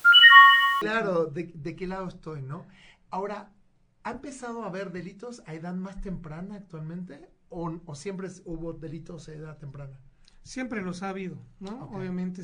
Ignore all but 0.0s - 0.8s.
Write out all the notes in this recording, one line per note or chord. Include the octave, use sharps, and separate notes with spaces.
F6
F#7
A#6
C#6